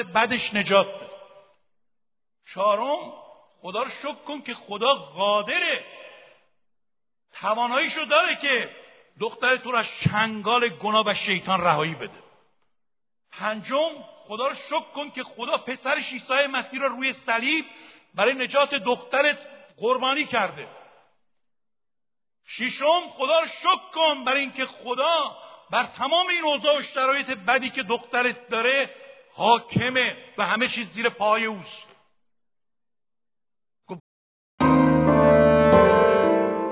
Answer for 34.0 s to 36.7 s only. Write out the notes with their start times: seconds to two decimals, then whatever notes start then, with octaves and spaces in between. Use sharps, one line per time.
34.60 D#2 C4 D#4 B4 C5
35.07 A3 D4 D5 C6
35.72 G3 A#4 C5 D5 A5
36.23 E4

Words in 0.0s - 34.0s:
بدش نجات بده. چهارم خدا رو شکر کن که خدا قادره تواناییشو داره که دختر تو رو از چنگال گناه و شیطان رهایی بده. پنجم خدا رو شکر کن که خدا پسر عیسی مسیح رو روی صلیب برای نجات دخترت قربانی کرده. ششم خدا رو شکر کن برای اینکه خدا بر تمام این اوضاع و شرایط بدی که دخترت داره حاکمه و همه چیز زیر پای اوست. گفت